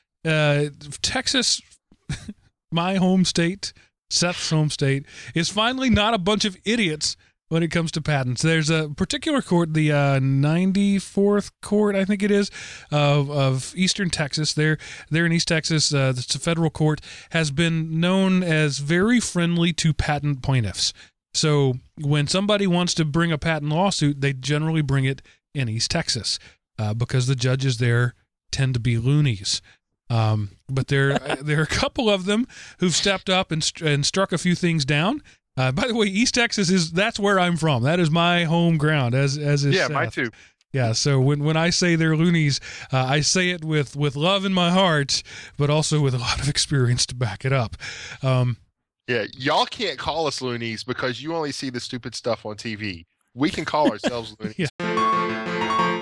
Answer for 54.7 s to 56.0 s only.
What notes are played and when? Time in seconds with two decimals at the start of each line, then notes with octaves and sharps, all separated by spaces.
54.80 F3 A3
54.97 A2 C#6
55.12 F3 A3
55.29 A2
55.46 F3 A3
55.61 A2 A#5
55.70 C#6
55.79 F3 A3 A#5